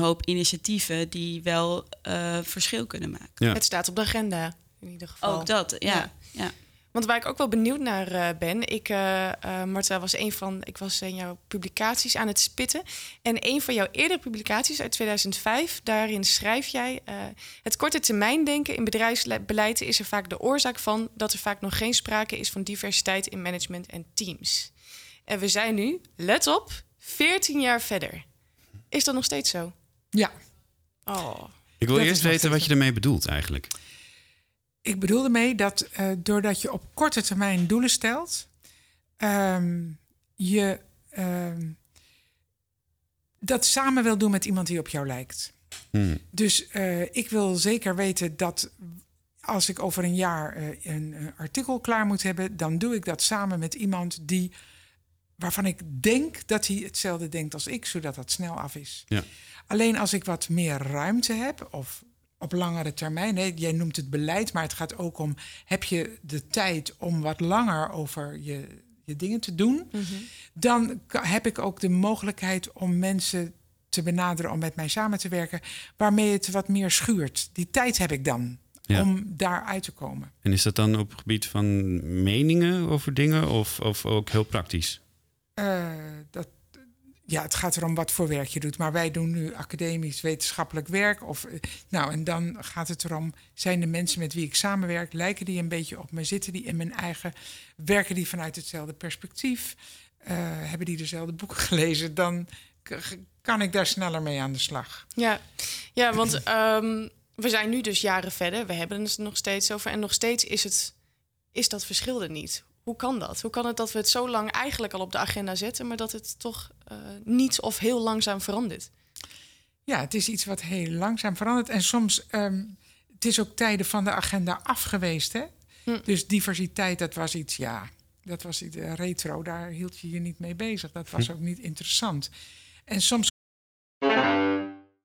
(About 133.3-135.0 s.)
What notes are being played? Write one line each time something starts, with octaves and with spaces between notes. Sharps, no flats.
C#3
A3
C3
G2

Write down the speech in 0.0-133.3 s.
hoop initiatieven die wel eh, verschil kunnen maken. Ja. Het staat op de agenda, in ieder geval. Ook dat, ja. ja. Want waar ik ook wel benieuwd naar eh, ben, ik, eh eh, Marta, was een van, ik was in jouw publicaties aan het spitten. En een van jouw eerdere publicaties uit 2005, daarin schrijf jij: eh, Het korte termijn denken in bedrijfsbeleid is er vaak de oorzaak van dat er vaak nog geen sprake is van diversiteit in management en teams. En we zijn nu, let op, 14 jaar verder. Is dat nog steeds zo? Ja. Oh. Ik wil Dat eerst weten wat je ermee bedoelt eigenlijk. Ik bedoel ermee dat eh, doordat je op korte termijn doelen stelt, ehm, je ehm, dat samen wil doen met iemand die op jou lijkt. Hmm. Dus eh, ik wil zeker weten dat als ik over een jaar eh, een artikel klaar moet hebben, dan doe ik dat samen met iemand die waarvan ik denk dat hij hetzelfde denkt als ik, zodat dat snel af is. Ja. Alleen als ik wat meer ruimte heb, of op langere termijn, hè, jij noemt het beleid, maar het gaat ook om: heb je de tijd om wat langer over je, je dingen te doen? Dan ka- heb ik ook de mogelijkheid om mensen te benaderen om met mij samen te werken, waarmee het wat meer schuurt. Die tijd heb ik dan Ja. om daar uit te komen. En is dat dan op het gebied van meningen over dingen of, of ook heel praktisch? Eh, dat, ja, het gaat erom wat voor werk je doet. Maar wij doen nu academisch wetenschappelijk werk. Of, eh, nou, en dan gaat het erom, zijn de mensen met wie ik samenwerk, lijken die een beetje op me? Zitten die in mijn eigen, werken die vanuit hetzelfde perspectief? Eh, hebben die dezelfde boeken gelezen? Dan kan ik daar sneller mee aan de slag. Ja, ja want ehm, we zijn nu dus jaren verder. We hebben het nog steeds over. En nog steeds is, het, is dat verschil er niet. Hoe kan dat? Hoe kan het dat we het zo lang eigenlijk al op de agenda zetten, maar dat het toch eh, niet of heel langzaam verandert? Ja, het is iets wat heel langzaam verandert. En soms, ehm, het is ook tijden van de agenda af geweest. Hè? Dus diversiteit, dat was iets, ja, dat was iets eh, retro. Daar hield je je niet mee bezig. Dat was Hm. ook niet interessant. En soms